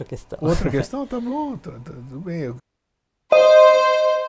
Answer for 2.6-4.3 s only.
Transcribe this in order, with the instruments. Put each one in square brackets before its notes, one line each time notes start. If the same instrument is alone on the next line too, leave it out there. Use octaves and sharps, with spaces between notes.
[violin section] C5 [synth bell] D#5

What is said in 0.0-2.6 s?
questão. Outra questão? Tá bom, tá, tá, tudo bem. Eu